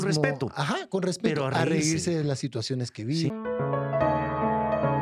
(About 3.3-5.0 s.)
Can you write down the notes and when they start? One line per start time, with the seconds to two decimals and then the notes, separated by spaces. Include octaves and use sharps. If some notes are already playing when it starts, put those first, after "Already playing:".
Already playing: A3
3.45 B4
3.59 C#3
3.73 C#5
3.93 E5
4.00 D#2 D#5
4.42 A3
4.72 D#5
4.83 C#3 C#5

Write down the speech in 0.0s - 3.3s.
respeto. Ajá, con respeto. Pero a a, reírse. de las situaciones que vive.